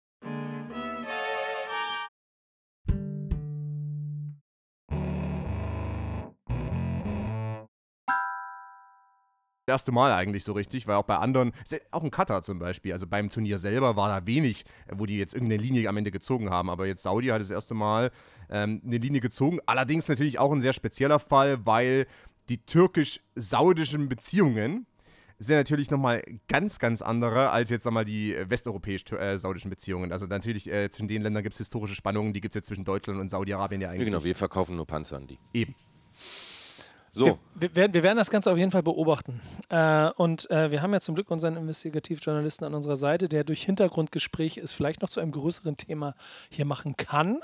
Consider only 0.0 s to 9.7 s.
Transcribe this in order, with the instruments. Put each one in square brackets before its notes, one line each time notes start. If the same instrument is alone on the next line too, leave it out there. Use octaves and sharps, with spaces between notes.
[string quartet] D3 G#3 A#3
D#2 B3 E5
A4 C#5 D#5 F5 F#5
G#5 A#5 D6 G6
[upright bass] D3 G3
D3
[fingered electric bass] D#2 D3 F3 F#3
D#2 G#2
A#1 B2 D#3
F2 C3 F3 A3
D#1 F#2 G#3
A2
[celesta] G5 B5 E6 F6 G6 G#6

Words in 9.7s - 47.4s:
erste Mal eigentlich so richtig, weil auch bei anderen, auch in Katar zum Beispiel, also beim Turnier selber war da wenig, wo die jetzt irgendeine Linie am Ende gezogen haben. Aber jetzt Saudi hat das erste Mal ähm, eine Linie gezogen. Allerdings natürlich auch ein sehr spezieller Fall, weil die türkisch-saudischen Beziehungen sind natürlich nochmal ganz, ganz andere als jetzt nochmal die äh, westeuropäisch-saudischen Beziehungen. Also natürlich äh, zwischen den Ländern gibt es historische Spannungen, die gibt es jetzt zwischen Deutschland und Saudi-Arabien ja eigentlich. genau, wir verkaufen nur Panzer an die. Eben. So, Wir, wir, werden- wir werden das Ganze auf jeden Fall beobachten. Äh, und äh, wir haben ja zum Glück unseren Investigativjournalisten an unserer Seite, der durch Hintergrundgespräche es vielleicht noch zu einem größeren Thema hier machen kann.